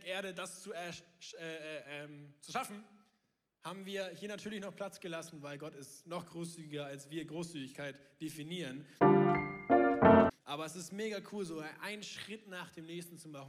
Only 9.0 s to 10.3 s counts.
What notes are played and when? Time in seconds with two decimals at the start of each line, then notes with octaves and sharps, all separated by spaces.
9.01 D3 F3 G3 F4
9.35 C7
9.70 A#3 C#4 F4 D5
10.02 F1 F#2 A3 A#4